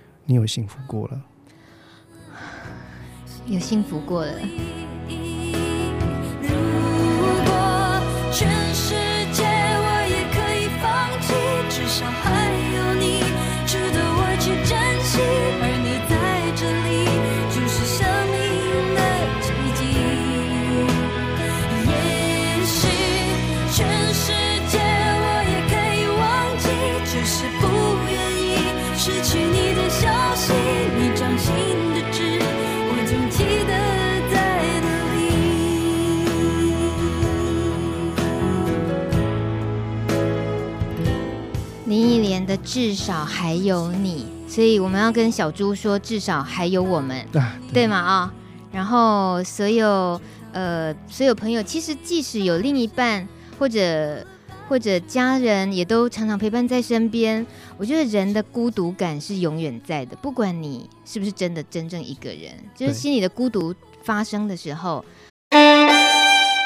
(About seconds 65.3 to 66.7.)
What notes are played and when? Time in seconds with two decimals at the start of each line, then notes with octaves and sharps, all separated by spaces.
65.52 D4
65.90 G5